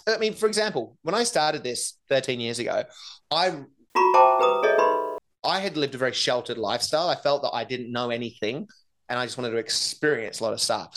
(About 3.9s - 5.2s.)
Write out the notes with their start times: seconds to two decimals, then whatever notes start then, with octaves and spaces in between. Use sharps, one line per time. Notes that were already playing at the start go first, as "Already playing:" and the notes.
3.95 F4 F#4 A#5 B5 C#6
4.14 C5 E5 G5 A5 A#5 D6
4.39 G4 B4 A#5 D#6
4.63 G#4 A4 C#5 D#5 E5
4.78 D#4 G4 B4 B5 C6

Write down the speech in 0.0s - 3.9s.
I mean, for example, when I started this 13 years ago, I